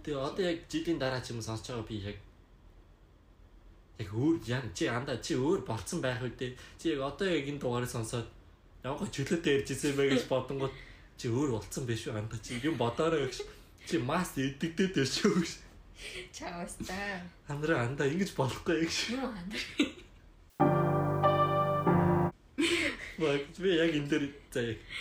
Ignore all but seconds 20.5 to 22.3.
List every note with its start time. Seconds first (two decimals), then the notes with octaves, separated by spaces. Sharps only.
20.60 G1 G2 F3 D5 G5
21.23 D5 G5
21.86 G1 F2 F3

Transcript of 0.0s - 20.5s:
Тэгээ одоо яг жилийн дараа ч юм сонсож байгаа би яг яг өөр яа чи андаа чи өөр болцсон байх үедээ чи яг одоо яг энэ дугаарыг сонсоод гоо чөлөөтэй ярьж ирсэн бэ гэж бодонгууд чи өөр болцсон биш үү андаа чи юм бодоорой гэж чи маст идэгдээд байж шүү гэж Чаавс та. андаа андаа ингэж болохгүй гэж Юу хандаа.